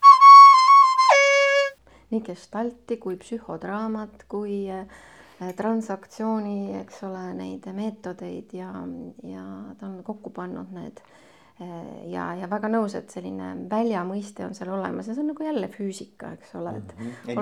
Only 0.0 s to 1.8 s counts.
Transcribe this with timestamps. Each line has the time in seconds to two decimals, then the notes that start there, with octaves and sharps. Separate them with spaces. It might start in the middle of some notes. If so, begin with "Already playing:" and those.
0.03 C#6
0.11 C6
0.19 C#6
0.53 C6
0.67 C#6
0.82 C6
0.97 C6
1.11 C#5